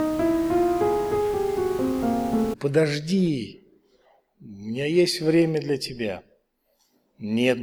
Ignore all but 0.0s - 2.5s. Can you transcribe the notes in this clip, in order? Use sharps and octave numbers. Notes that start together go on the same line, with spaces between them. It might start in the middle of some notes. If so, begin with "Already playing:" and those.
Already playing: D#4
E4
F4
G#4
G#4
G4
F#4
C4
A#3
A3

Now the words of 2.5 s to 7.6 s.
подожди. У меня есть время для тебя. Нет,